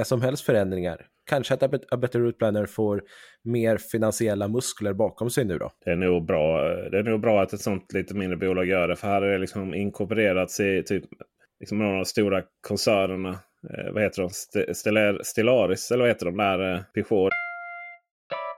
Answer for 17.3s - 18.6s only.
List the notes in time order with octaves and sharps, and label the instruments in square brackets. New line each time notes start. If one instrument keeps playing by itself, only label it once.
[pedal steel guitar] F5
C#5 D5 E5 B5 D6